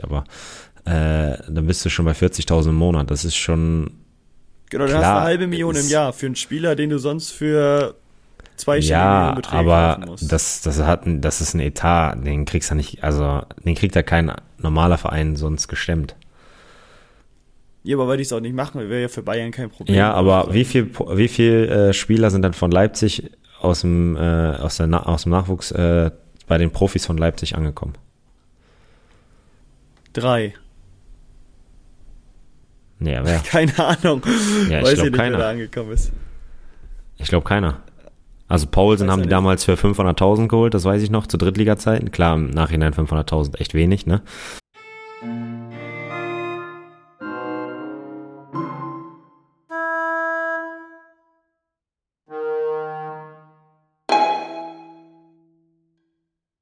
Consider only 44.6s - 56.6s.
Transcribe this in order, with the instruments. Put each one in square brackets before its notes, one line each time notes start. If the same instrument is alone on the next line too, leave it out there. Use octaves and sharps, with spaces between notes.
[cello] A4
[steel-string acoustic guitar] A#2
[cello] D#3 D4
[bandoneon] F4 D#6
[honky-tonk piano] G#2 [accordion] B2 C5 F6
[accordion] C#3
[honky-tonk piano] C#3 E3 C6 [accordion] C4 D4
[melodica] E4
[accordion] D#3
[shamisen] E3 G#5